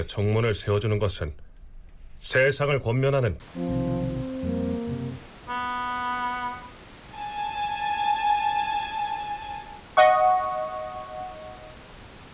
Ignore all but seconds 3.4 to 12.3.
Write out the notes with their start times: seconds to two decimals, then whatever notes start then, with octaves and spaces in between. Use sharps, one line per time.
3.54 F3 C4
3.69 B1 C3 D#3
4.43 F2 G3 A#3
4.87 F#1 C3
5.49 B3
7.13 G#5 A5
9.97 D#5 F#5 C#6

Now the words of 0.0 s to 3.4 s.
정문을 세워주는 것은 세상을 권면하는